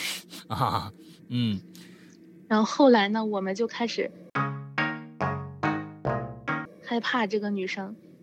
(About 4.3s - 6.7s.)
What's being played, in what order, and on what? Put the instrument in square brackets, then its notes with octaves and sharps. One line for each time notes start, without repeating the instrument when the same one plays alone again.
[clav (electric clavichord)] C#3 G#3 C#4
D#3 A#3 D#4 A#4 C#5
F#2 C#3 G#3
G#2 D#3 G#3 D#4 F#4
C2 A#2 G#3
D#3 A#3 C#4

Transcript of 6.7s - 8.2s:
害怕这个女生。